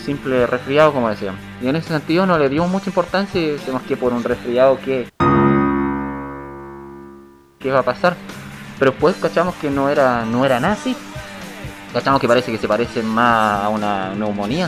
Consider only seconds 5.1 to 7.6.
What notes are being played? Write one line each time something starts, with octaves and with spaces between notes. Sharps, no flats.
C#2 D#6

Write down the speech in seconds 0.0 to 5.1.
simple resfriado, como decían. Y en ese sentido no le dimos mucha importancia y que por un resfriado, ¿qué,